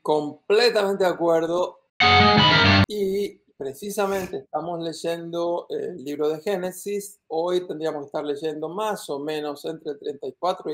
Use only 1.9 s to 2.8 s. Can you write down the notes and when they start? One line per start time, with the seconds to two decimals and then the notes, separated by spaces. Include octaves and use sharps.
2.01 G#4 F#5
2.20 G#3
2.38 D#3 B5
2.51 A#4 E5
2.64 G2 G4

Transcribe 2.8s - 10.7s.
y precisamente estamos leyendo el libro de Génesis. Hoy tendríamos que estar leyendo más o menos entre el 34